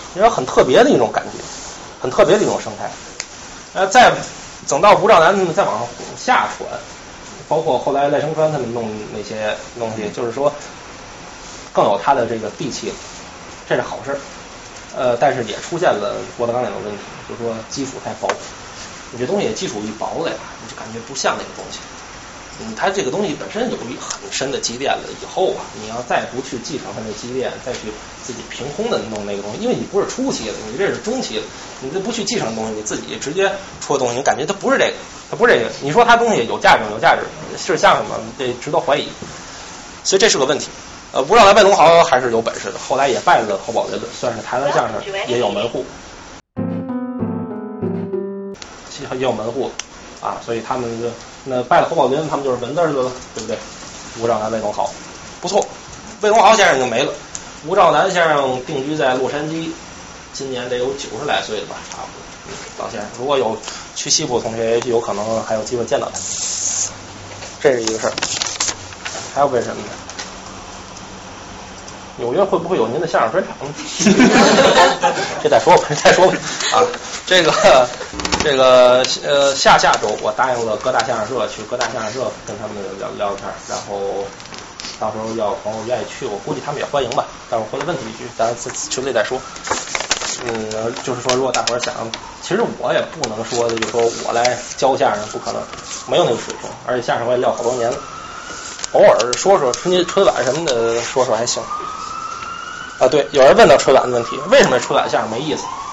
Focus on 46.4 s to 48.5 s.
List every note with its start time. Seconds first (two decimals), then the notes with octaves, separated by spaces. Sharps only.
46.57 G#2 F3 A#3 C4
46.89 B3
47.19 G#2 F3 A3 A#3
47.50 G#3
47.82 G#2 F3 G3 A#3
48.13 G3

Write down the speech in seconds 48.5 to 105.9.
也有门户啊，所以他们就那拜了侯宝林，他们就是文字儿的了，对不对？吴兆南、魏龙豪，不错。魏龙豪先生就没了，吴兆南先生定居在洛杉矶，今年得有九十来岁了吧，差不多。老先生，如果有去西部的同学，也许有可能还有机会见到他。这是一个事儿，还有为什么呢？纽约会不会有您的相声专场呢？这再说吧，再说吧。啊，这个这个呃，下下周我答应了各大相声社去各大相声社跟他们聊聊聊天，然后到时候要朋友愿意去，我估计他们也欢迎吧。但是我回来问几句，咱群里再说。嗯，就是说，如果大伙儿想，其实我也不能说，就是说我来教相声，不可能，没有那个水平，而且相声我也撂好多年了，偶尔说说春节春晚什么的，说说还行。啊，对，有人问到春晚的问题，为什么春晚相声没意思？